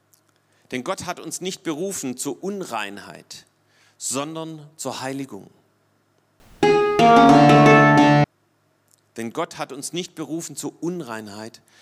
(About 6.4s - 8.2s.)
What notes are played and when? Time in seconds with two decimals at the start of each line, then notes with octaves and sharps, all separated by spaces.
6.63 G#4
6.99 A#3
7.16 C#4
7.29 D3
7.49 A3
7.66 A4
7.97 D3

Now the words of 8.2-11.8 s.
Denn Gott hat uns nicht berufen zur Unreinheit,